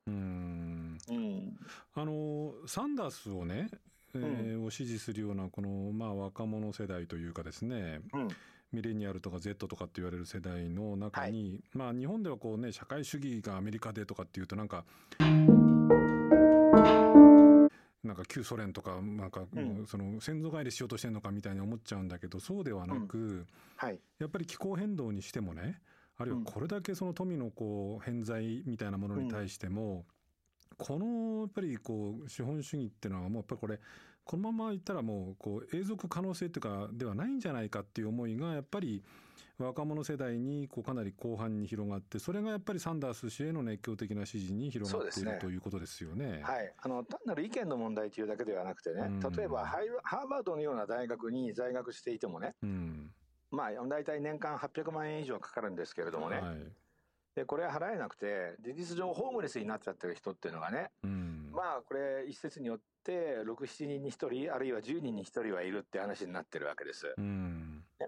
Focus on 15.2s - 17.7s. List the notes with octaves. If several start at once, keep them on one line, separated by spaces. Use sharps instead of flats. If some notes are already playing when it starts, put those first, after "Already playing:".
Already playing: D#3
A#3
A#4
D#4
A3
D4